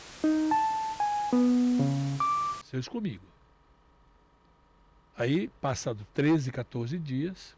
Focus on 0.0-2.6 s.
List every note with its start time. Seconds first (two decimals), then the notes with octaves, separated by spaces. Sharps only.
0.24 D#4
0.51 A5
1.00 G#5
1.33 B3
1.79 C#3
2.20 D6